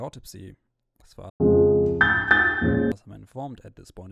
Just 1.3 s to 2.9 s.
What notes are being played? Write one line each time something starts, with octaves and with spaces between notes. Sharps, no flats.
F2 C#3 F3 G#3
G6 A6
G6 A6
A#1 A#2 F3 G#3 C#4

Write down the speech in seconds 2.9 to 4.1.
as I'm informed at this point